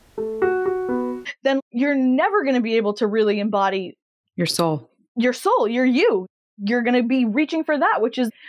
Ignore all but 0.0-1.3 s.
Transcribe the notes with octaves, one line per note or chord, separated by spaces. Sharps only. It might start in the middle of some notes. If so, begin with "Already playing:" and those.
A3
F#4
F#4
B3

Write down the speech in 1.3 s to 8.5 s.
then you're never going to be able to really embody your soul. your soul you're you. You're going to be reaching for that which is